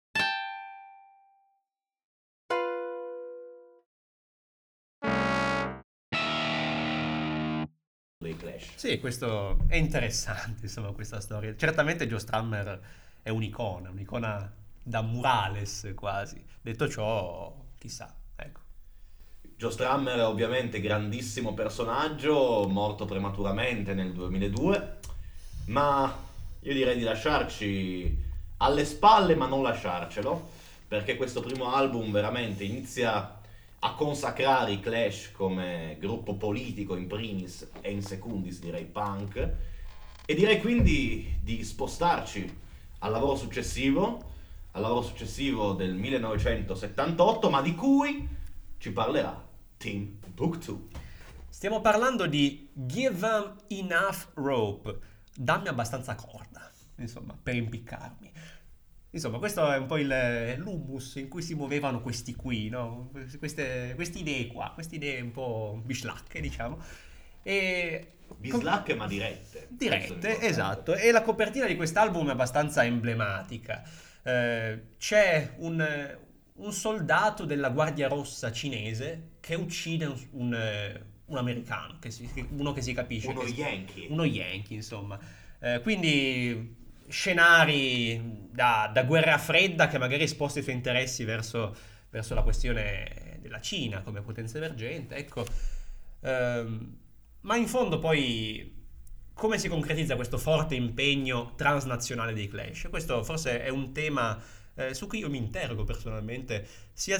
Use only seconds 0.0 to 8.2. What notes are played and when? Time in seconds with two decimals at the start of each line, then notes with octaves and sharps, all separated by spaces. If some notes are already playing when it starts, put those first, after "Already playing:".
0.15 G5 A5
2.50 F4 B4 F5
5.04 C2 A3 C#4
6.13 D#2 E5